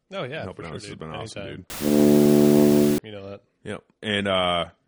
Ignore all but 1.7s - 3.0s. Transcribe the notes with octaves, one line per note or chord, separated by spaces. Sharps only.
D2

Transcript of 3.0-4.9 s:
You know that. Yep. And uh,